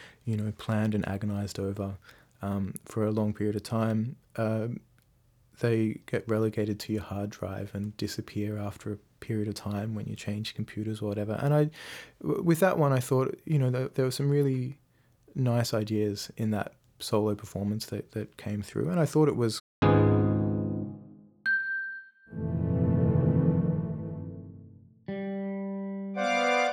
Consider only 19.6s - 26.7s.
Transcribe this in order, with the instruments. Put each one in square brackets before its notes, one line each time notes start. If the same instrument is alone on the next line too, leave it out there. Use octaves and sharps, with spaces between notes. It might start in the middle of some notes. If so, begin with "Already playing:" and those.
[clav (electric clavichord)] G#1 C#2 G#2 G#3 B3 G#4
[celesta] G6
[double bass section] F1 G2 A#2 D#3 E3 A3
[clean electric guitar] G3
[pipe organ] B3 F5 D6 [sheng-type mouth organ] C5 D5 F#5